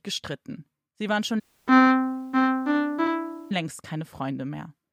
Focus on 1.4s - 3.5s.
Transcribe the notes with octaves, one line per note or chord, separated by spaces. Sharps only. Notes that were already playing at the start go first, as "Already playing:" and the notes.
C4
C4
D4
E4